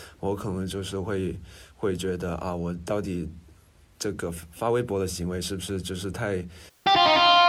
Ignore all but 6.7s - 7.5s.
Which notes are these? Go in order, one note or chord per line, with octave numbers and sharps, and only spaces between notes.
G4
F4
D#4
F4